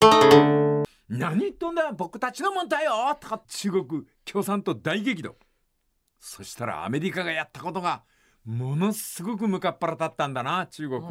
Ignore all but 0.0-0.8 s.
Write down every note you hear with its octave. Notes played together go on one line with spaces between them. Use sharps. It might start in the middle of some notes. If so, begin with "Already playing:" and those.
A3
D#4
C#3
D3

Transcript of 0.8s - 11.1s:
何言っとんだ僕たちの問題よとか中国共産党大激怒。そしたらアメリカがやったことが、ものすごく向かっ腹立ったんだな、中国は。